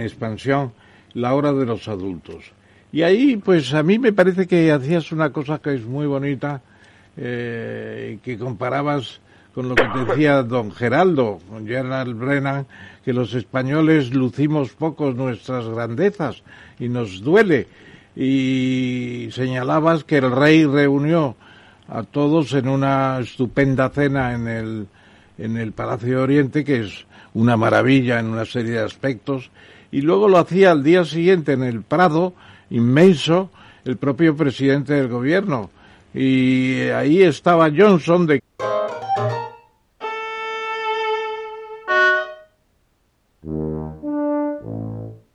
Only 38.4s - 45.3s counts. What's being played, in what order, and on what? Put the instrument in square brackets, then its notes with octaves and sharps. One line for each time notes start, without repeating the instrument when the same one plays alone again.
[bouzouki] G#3 A3 C#4 C5
A#4 B4
G5
A#2 G#3 D5
A#4 A5 A#5
[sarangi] A4
[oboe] F#4 [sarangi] D#5
[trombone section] D#2
D4
A1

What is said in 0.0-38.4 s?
Expansión, La hora de los adultos. Y ahí, pues a mí me parece que hacías una cosa que es muy bonita, eh, que comparabas con lo que decía don Geraldo, Gerald Brennan, que los españoles lucimos pocos nuestras grandezas y nos duele. Y señalabas que el rey reunió a todos en una estupenda cena en el, en el Palacio de Oriente, que es una maravilla en una serie de aspectos, y luego lo hacía al día siguiente en el Prado, inmenso, el propio presidente del gobierno. Y ahí estaba Johnson, de